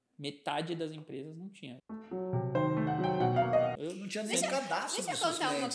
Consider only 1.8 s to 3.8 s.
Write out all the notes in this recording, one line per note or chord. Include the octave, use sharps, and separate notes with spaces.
A3
F#3
C3
D#3 C5
A3
F#5
F#3
G5
B2 F#5
F5
A#3
D#5